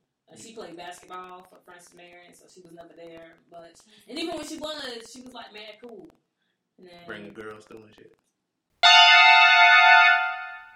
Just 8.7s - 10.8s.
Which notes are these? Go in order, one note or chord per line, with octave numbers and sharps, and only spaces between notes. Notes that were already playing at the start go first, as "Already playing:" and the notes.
F5 F#5 A5 D#6